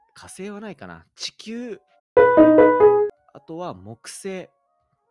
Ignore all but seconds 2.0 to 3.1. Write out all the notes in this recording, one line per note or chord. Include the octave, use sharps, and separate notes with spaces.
B4
D#4
B4
G#4